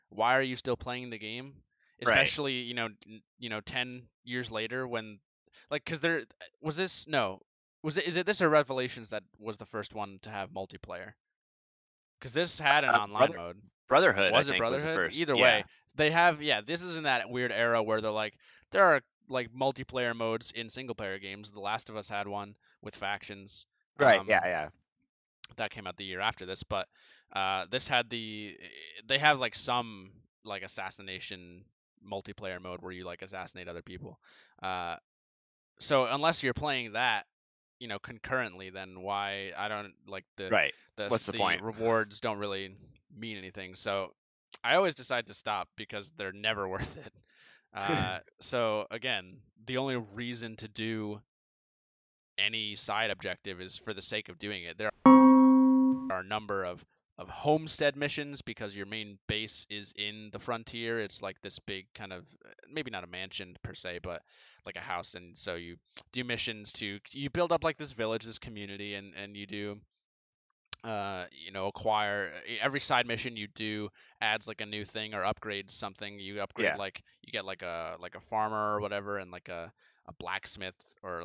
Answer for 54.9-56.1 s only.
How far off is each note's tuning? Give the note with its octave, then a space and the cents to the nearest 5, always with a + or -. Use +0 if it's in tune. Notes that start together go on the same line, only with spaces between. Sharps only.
C4 +0 A#5 +40 C#6 +0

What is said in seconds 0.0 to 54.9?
why are you still playing the game? Right. Especially, you know, you know, ten years later when, like, because there was this no, was it is it this or Revelations that was the first one to have multiplayer? Because this had an Uh, online Brother- mode. Brotherhood. Was I it think, Was Brotherhood? the first. Either yeah. way, they have yeah. This is in that weird era where they're like there are like multiplayer modes in single player games. The Last of Us had one with factions. Right. um, yeah. Yeah. That came out the year after this, but uh, this had the they have like some like assassination multiplayer mode where you like assassinate other people. Uh, so unless you're playing that, you know, concurrently, then why I don't like the Right. the, What's the point? rewards don't really mean anything. So I always decide to stop because they're never worth it. Uh, so again, the only reason to do any side objective is for the sake of doing it. There